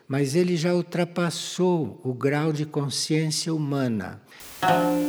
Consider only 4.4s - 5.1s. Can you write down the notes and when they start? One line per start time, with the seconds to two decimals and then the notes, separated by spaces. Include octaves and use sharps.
4.62 F#3
4.68 F3 D4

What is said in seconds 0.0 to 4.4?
mas ele já ultrapassou o grau de consciência humana